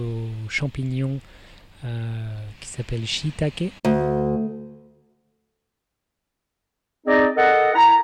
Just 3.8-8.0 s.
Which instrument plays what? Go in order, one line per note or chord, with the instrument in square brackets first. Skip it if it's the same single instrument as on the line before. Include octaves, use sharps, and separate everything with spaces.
[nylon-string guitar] D2
[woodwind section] C4 D#4 G#4 D5 D#5
A4 A#4 D#5 F#5
E4 A#5